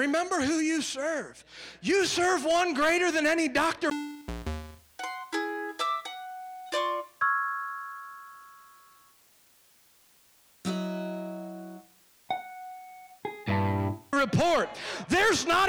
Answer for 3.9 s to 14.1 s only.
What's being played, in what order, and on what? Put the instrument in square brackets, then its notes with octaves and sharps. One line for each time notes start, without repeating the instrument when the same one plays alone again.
[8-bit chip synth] D4
A#1
D#2
[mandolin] F#5 C6
E4 G#4
E5 D6 E6
F#5
F4 D5 C6 C#6
[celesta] C#6 E6 F6 G#6
[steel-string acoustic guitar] F#3 E4 F#4 D#5
[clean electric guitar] F#5
G#4
[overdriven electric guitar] G2 [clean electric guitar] A#2 E4 A5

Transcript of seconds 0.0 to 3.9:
Remember who you serve. You serve one greater than any doctor